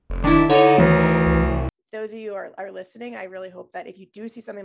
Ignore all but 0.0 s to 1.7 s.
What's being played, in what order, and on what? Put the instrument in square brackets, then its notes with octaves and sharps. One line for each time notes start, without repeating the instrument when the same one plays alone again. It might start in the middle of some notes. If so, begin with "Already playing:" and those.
[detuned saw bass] F1
[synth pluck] D#3 E4 [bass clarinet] D4
[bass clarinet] D3 [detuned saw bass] D#4 [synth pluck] C#5
[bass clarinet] D2 [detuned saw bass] D#3 [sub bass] E3
[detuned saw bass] D#3
C2